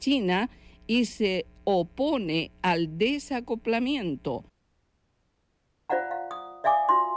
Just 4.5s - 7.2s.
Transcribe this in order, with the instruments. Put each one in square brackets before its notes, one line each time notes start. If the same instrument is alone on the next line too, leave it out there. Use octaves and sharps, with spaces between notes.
[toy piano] F4 C5 D5 F5 F#5 A#5
F5
D#6
D5 E5 F5 G#5 D6 D#6
F4 F#4 C6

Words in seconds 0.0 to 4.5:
China y se opone al desacoplamiento.